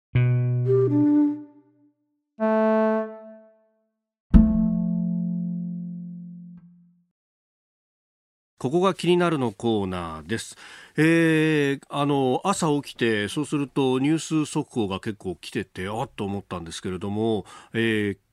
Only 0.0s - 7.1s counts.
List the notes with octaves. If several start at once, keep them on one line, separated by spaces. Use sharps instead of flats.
B2
G4
D4
A3
F3 A3